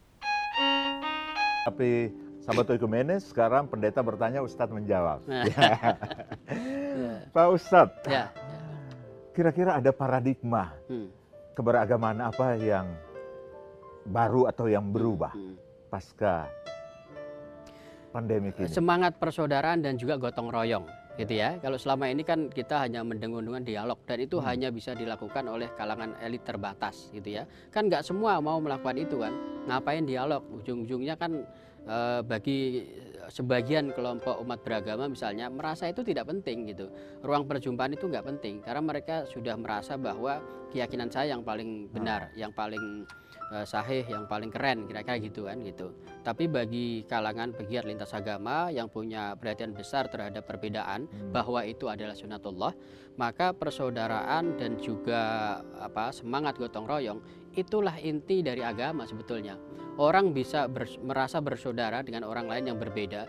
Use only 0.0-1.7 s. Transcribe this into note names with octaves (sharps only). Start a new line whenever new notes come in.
G#5
C#4 A#5
D#4
G#5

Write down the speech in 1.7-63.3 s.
Tapi Sahabat Ekumenes, sekarang pendeta bertanya, Ustadz menjawab. Nah. Pak Ustadz, ya. kira-kira ada paradigma hmm. keberagaman apa yang baru atau yang berubah hmm. pasca pandemi ini? Semangat persaudaraan dan juga gotong royong gitu ya. Kalau selama ini kan kita hanya mendengung-dengung dialog dan itu hmm. hanya bisa dilakukan oleh kalangan elit terbatas gitu ya. Kan nggak semua mau melakukan itu kan. Ngapain dialog? Ujung-ujungnya kan e, bagi sebagian kelompok umat beragama misalnya merasa itu tidak penting gitu. Ruang perjumpaan itu nggak penting karena mereka sudah merasa bahwa keyakinan saya yang paling benar, hmm. yang paling uh, sahih yang paling keren kira-kira gitu kan gitu. Tapi bagi kalangan pegiat lintas agama yang punya perhatian besar terhadap perbedaan hmm. bahwa itu adalah sunatullah, maka persaudaraan dan juga apa semangat gotong royong itulah inti dari agama sebetulnya. Orang bisa ber, merasa bersaudara dengan orang lain yang berbeda,